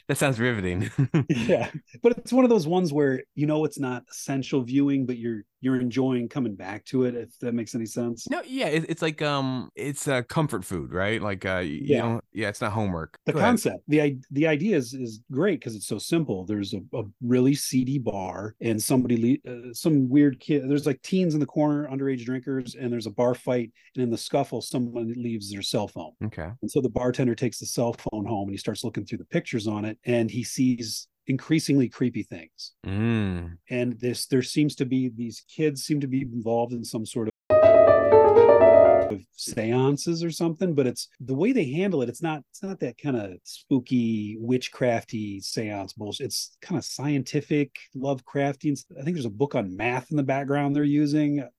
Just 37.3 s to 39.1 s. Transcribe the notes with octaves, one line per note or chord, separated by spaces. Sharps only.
D#5
E5
D#5
D5
A4
G#4
A#4
D5
E5
D#5
F5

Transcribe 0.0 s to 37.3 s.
That sounds riveting. yeah but it's one of those ones where you know it's not essential viewing but you're you're enjoying coming back to it if that makes any sense no, yeah, it, it's like um, it's a comfort food, right? Like uh, you Yeah. know, yeah, it's not homework. the Go ahead. concept the i- the idea is is great because it's so simple there's a, a really seedy bar and somebody le- uh, some weird kid there's like teens in the corner underage drinkers and there's a bar fight and in the scuffle someone leaves their cell phone Okay. And so the bartender takes the cell phone home and he starts looking through the pictures on it and he sees increasingly creepy things. Mm. And this there seems to be these kids seem to be involved in some sort